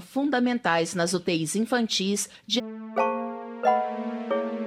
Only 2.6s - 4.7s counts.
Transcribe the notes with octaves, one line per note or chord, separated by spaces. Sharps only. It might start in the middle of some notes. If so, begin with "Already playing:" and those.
Already playing: A3
A#3 G#4 C5 F5 A5 C#6
A3 B4 D#5 F#5 B5
E4 G#4 C#5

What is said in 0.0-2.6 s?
fundamentais nas UTIs infantis, de